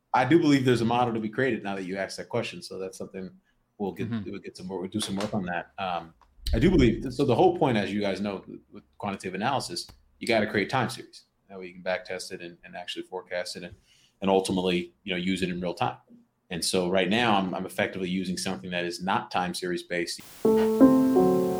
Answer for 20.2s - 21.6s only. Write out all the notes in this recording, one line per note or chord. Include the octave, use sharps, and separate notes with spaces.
A3
C4
F#3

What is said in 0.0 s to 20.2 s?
I do believe there's a model to be created now that you asked that question. So that's something we'll get mm-hmm. we'll get some more we'll do some work on that. Um, I do believe so. The whole point, as you guys know, with quantitative analysis, you got to create time series. That way you can back test it and, and actually forecast it and, and ultimately, you know, use it in real time. And so right now I'm, I'm effectively using something that is not time series based,